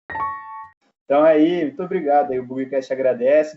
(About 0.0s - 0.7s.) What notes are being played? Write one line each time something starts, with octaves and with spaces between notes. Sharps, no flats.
A5 C#6 A#6